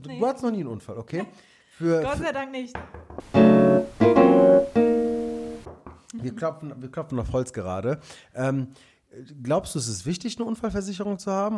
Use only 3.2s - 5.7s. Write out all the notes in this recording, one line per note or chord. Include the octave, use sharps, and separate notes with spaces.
C#3 F#3 A3 D4 D#4
A#3 E4 F4 A4 A#4
E3 F#3 A#3 C4 C#4 F4
A#3 D#4